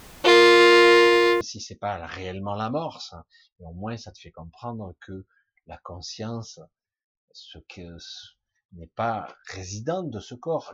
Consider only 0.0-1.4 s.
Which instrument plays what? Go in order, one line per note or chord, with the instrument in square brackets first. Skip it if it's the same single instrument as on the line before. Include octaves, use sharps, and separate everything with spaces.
[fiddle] F4 A#4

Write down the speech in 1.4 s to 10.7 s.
si c'est pas réellement l'amorce. Hein. Et au moins, ça te fait comprendre que la conscience, ce que n'est pas résidente de ce corps,